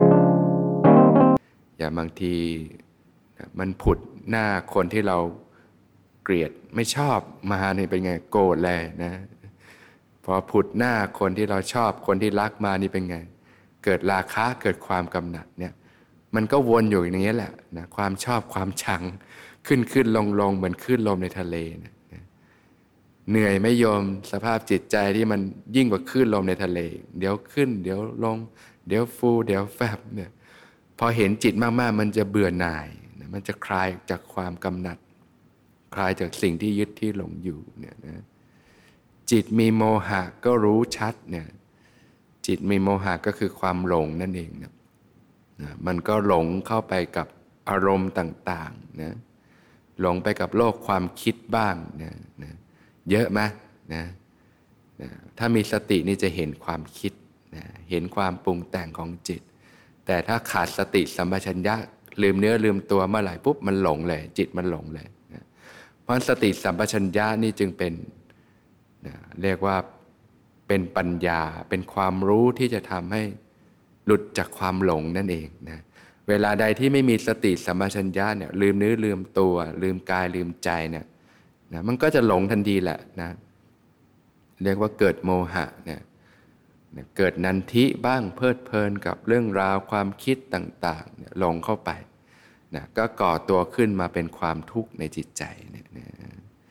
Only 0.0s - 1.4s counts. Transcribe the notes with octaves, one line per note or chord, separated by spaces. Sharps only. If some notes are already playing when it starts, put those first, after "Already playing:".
Already playing: C#3 F3 G#3
D4
D#3 G3 A#3 C#4
C4
C#4
C4